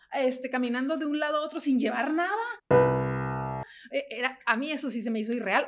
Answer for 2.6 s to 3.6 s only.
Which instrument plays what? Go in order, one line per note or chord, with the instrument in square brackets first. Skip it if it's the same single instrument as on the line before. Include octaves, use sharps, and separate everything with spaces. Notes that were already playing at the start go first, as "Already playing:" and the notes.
[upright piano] C2 [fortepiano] B4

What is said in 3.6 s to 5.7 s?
Eh, Era, a mí eso sí se me hizo irreal.